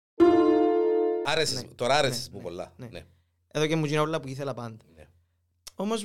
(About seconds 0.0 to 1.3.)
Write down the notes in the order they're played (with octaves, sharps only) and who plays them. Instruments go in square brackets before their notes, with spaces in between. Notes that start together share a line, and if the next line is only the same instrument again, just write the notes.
[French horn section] D#4 A4 [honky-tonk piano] F4